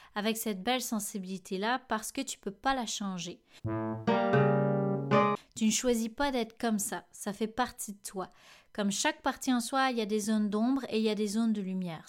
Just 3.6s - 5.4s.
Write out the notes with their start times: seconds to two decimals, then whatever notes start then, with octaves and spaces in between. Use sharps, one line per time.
3.65 A2
4.07 G3 A#3 A#4
4.33 C#3
5.11 G#3 D5 D#5